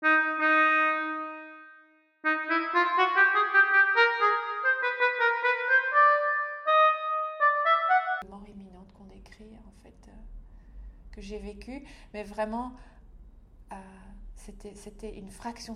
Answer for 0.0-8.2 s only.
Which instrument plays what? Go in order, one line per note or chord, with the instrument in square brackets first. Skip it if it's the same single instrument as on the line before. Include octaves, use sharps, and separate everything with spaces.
[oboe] D#4
D#4
D#4
E4
F4
F#4
G4
G#4
G4
G4
A#4
G#4
C5
B4
B4
A#4
B4
C5
D5
D#5
D5
E5
F#5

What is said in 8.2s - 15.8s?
mort imminente qu'on décrit, en fait, euh, que j'ai vécue. Mais vraiment, euh, c'était une fraction,